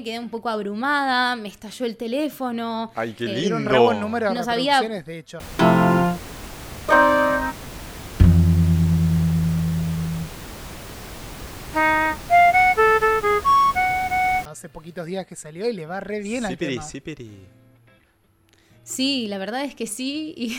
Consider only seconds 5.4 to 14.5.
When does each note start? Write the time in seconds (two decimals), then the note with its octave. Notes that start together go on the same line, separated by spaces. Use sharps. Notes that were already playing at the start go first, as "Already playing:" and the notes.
5.59 C3 F3 A3 E4 F4
6.89 C4 D#4 D5 D#5
8.20 F2 E3
11.74 D#4
12.30 F5
12.53 F#5
12.77 A4
13.01 A4
13.22 G#4
13.44 C#6
13.75 F#5
14.10 F#5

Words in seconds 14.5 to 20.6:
hace poquitos días que salió y le va re bien al Sipiri, tema. sipiri. Sí, la verdad es que sí. Y